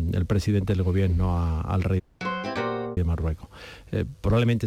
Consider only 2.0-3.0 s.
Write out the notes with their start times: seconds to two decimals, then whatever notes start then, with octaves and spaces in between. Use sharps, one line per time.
2.21 F#3 C5
2.44 C4 E4 G4
2.56 A#2 F#4 G4 C5 C#5